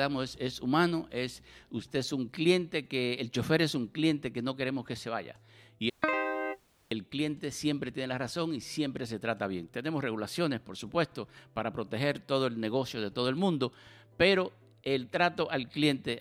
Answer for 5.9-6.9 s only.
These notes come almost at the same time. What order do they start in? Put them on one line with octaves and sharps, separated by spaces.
D#4 C5 G4